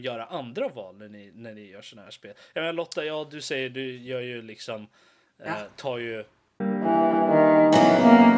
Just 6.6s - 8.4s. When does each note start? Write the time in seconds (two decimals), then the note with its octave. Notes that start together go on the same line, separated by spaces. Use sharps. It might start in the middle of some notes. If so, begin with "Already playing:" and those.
Already playing: D3 G3 A#3
6.84 E3
7.29 D#3
7.72 C#3 E3 F#3 B3
8.02 A#3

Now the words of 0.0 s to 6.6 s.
göra andra val när ni, när ni gör sådana här spel? Jag menar Lotta, ja du säger du gör ju liksom, eh, Ja. tar ju